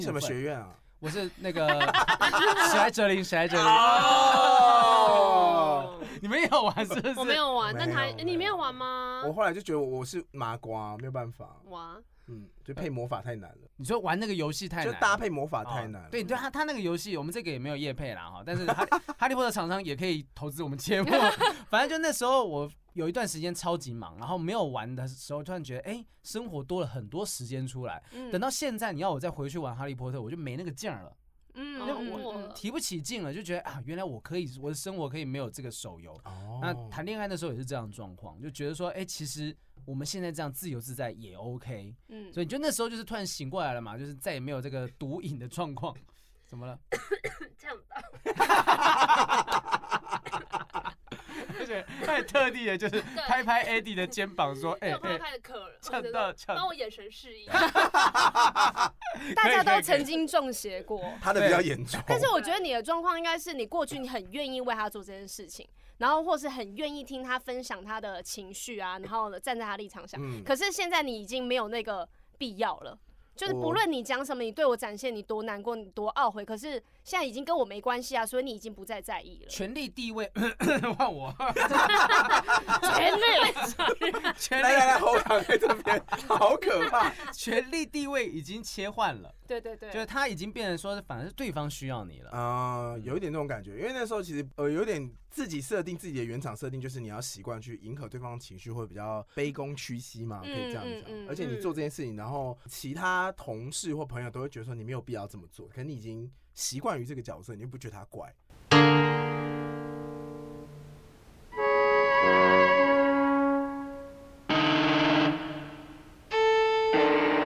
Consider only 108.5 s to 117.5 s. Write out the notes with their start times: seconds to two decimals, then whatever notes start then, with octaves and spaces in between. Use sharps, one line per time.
108.71 D3 A#3 G#4 A#4 G#5 C6
111.57 G#4 C#5 B5
112.22 F#2
112.78 C#4
114.50 D3 D#4
116.31 A4
116.94 D#3 D4